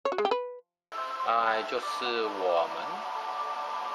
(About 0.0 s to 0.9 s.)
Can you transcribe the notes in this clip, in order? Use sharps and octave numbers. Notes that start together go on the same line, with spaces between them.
C#5
F#4
G#3
G4
B4